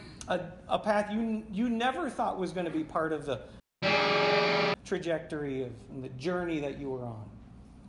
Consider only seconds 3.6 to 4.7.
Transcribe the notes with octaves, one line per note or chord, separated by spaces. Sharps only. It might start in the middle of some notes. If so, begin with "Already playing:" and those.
G3 G#4